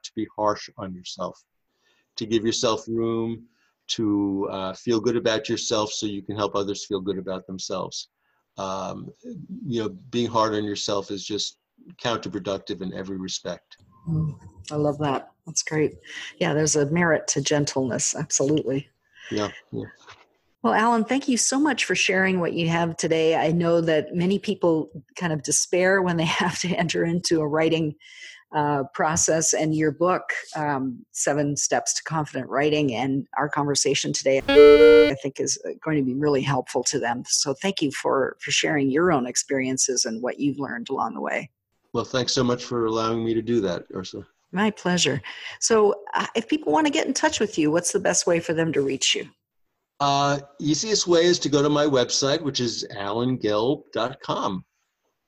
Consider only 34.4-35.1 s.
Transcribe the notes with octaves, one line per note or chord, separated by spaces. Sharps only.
C#4
D4 A4
A#4